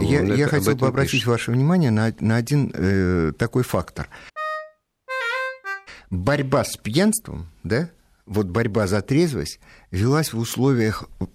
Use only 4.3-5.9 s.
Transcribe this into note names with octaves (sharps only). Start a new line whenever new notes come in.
D#5
C5
A#4
C5
G4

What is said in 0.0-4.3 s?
Я, я, я хотел бы обратить пишет. ваше внимание на, на один э, такой фактор.